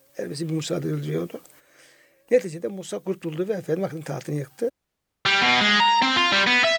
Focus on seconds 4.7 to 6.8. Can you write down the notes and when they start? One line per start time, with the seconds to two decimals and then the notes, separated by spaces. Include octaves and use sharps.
5.26 G3
5.41 B2
5.61 G#3
5.80 A#5
6.02 C4
6.17 F4
6.32 G3
6.47 B3
6.64 E5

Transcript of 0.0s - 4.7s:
Her birisi bir Mossad'ı öldürüyordu. Neticede Musa kurtuldu ve efendim bakın tahtını yıktı.